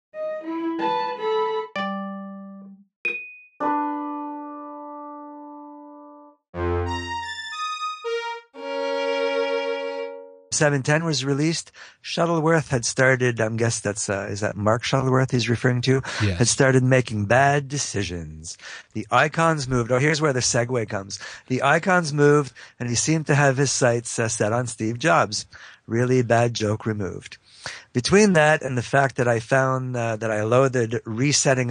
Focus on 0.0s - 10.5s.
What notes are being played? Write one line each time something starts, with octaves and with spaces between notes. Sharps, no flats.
D#5
E4
B4 A5
A4 B5
G3 D5
D#7
D4 B4
F2
A#5
A6
D#6
A#4
C#4 A#4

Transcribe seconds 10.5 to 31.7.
710 was released, Shuttleworth had started, I'm guess that's, uh, is that Mark Shuttleworth he's referring to? Yes. Had started making bad decisions. The icons moved. Oh, here's where the segue comes. The icons moved and he seemed to have his sights uh, set on Steve Jobs. Really bad joke removed. Between that and the fact that I found uh, that I loathed resetting